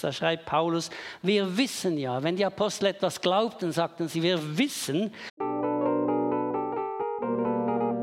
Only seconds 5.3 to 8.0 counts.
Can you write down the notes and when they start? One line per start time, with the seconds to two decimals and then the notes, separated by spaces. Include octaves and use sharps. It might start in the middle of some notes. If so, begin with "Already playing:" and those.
5.40 B2 F#3 B3 D4 G4 A4
5.63 A4 B4
5.81 C#5
5.85 A#4 C5
6.08 G#4 A#4
6.32 A4 B4
6.54 G4 A4
6.72 A#4
6.76 G4 A4
7.00 G#4 A#4
7.22 B2 G3 A#3 A#4 C5
7.39 A#4
7.45 A4 B4
7.68 G#4 A#4
7.80 G#4